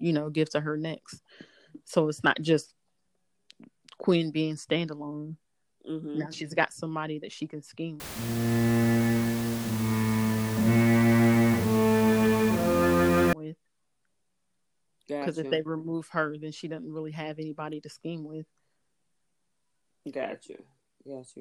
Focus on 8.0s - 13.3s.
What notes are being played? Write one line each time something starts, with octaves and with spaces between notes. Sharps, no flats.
A#2
A2
A#2
A2 A3
F2 F3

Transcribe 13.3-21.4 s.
with. Because if they remove her, then she doesn't really have anybody to scheme with. Gotcha. Gotcha,